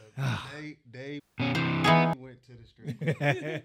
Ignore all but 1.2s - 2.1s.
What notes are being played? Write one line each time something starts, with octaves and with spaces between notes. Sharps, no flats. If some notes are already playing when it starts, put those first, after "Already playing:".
B2 C#4
C3 E3 C5
E3 B3 D#4 G#4